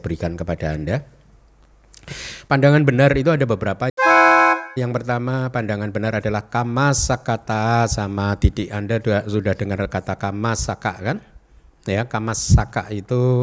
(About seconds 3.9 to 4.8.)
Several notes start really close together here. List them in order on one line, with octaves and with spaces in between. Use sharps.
C5 G#5 E4 F#5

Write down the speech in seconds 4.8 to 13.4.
Yang pertama, pandangan benar adalah kama sakata sama titik Anda sudah dengar kata kama saka kan? ya saka itu